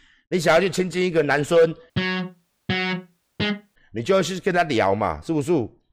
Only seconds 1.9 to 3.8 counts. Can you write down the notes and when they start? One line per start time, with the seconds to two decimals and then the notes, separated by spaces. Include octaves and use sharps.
1.97 F#3
2.70 F#3
3.41 G#3